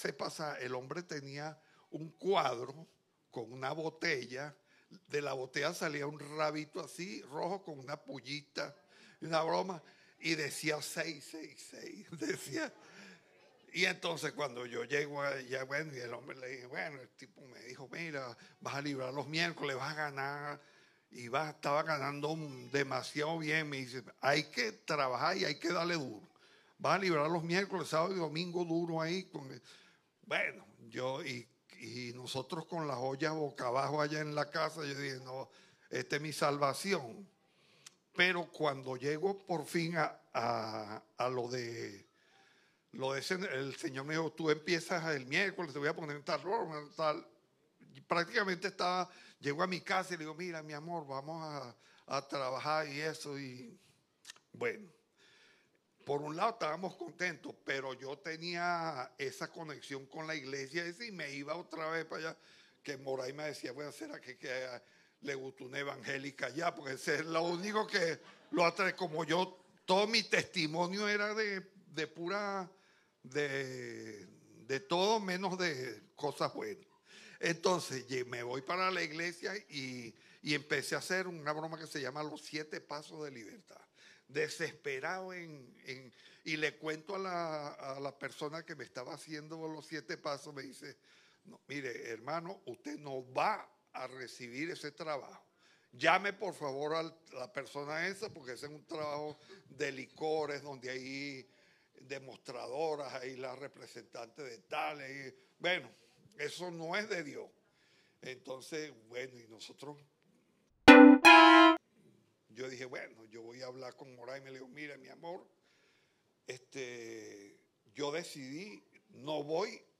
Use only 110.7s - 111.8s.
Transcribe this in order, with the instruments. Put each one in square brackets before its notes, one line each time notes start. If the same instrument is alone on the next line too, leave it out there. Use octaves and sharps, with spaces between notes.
[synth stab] C4 D4 B4
[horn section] E4 F4 [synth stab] G#5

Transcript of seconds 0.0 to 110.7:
pasar, el hombre tenía un cuadro con una botella, de la botella salía un rabito así, rojo, con una pullita, una broma y decía 666, decía. Y entonces cuando yo llego allá, bueno, y el hombre le dije, bueno, el tipo me dijo, mira, vas a librar los miércoles, vas a ganar, y vas, estaba ganando demasiado bien, me dice, hay que trabajar y hay que darle duro. Vas a librar los miércoles, sábado y domingo duro ahí. Bueno, yo y, y nosotros con las ollas boca abajo allá en la casa, yo dije, no, esta es mi salvación. Pero cuando llego por fin a, lo de lo de el Señor me dijo, tú empiezas el miércoles, te voy a poner en tal, tal. prácticamente estaba, llego a mi casa y le digo, mira, mi amor, vamos a, trabajar y eso. Y bueno, por un lado estábamos contentos, pero yo tenía esa conexión con la iglesia y me iba otra vez para allá, que Moray me decía, a hacer aquí que le gustó una evangélica ya, porque ese es lo único que lo atrae. Como yo, todo mi testimonio era de, pura, de, de todo menos de cosas buenas. Entonces me voy para la iglesia y, empecé a hacer una broma que se llama Los Siete Pasos de Libertad. Desesperado en, y le cuento a la, a persona que me estaba haciendo los siete pasos, me dice, no, mire hermano, usted no va a recibir ese trabajo. Llame por favor a la persona esa porque ese es un trabajo de licores donde hay demostradoras, hay la representante de tales. Bueno, eso no es de Dios. Entonces, bueno, y nosotros,